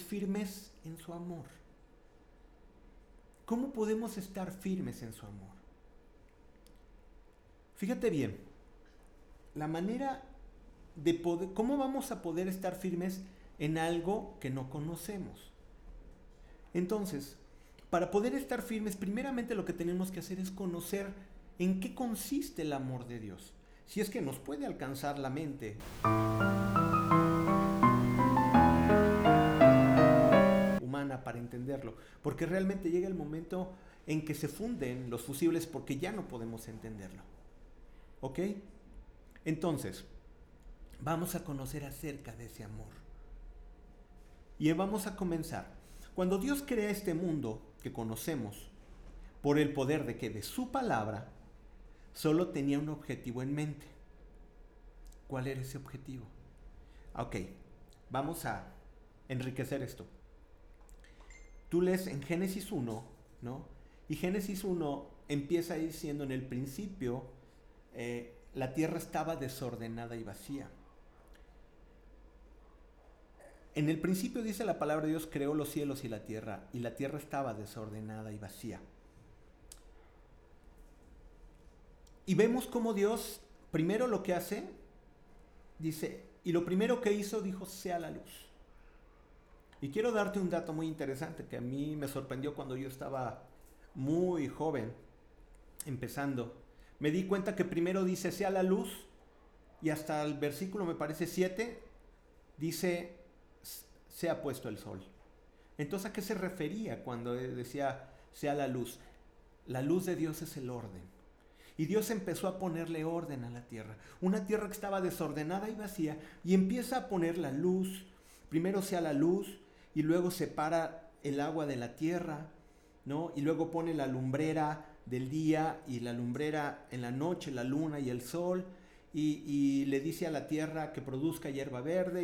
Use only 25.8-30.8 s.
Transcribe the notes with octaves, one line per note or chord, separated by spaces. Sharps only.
A2 D6
G3 F6
E3 E6
D#6
E3 C6
G3 C#6
B2 C6
C4 B5
A5
E2 G#5
G#3
D#3 F5
C3 E5
D#3 D#5
G3 C#5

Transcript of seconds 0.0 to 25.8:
firmes en su amor. ¿Cómo podemos estar firmes en su amor? Fíjate bien, la manera de poder, ¿cómo vamos a poder estar firmes en algo que no conocemos? Entonces, para poder estar firmes, primeramente lo que tenemos que hacer es conocer en qué consiste el amor de Dios si es que nos puede alcanzar la mente